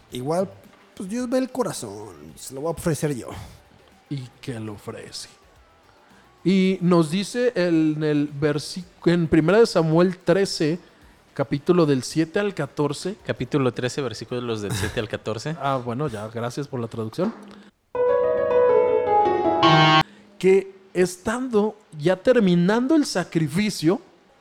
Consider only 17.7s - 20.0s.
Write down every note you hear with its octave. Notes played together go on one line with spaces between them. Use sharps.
B4
C#5
D#5
C#5
B4
A4
A4
G#4
F#4
E4
D#3 E4